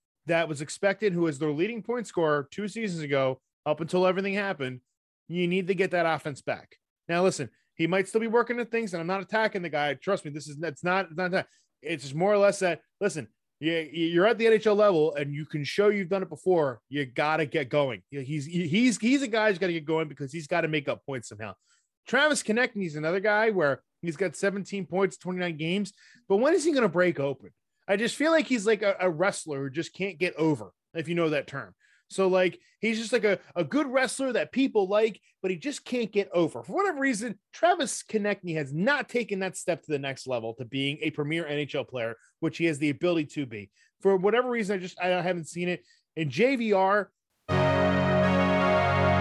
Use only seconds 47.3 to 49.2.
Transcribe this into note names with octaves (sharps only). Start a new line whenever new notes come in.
F#2 C#3 F#3 D#5
C#5
F5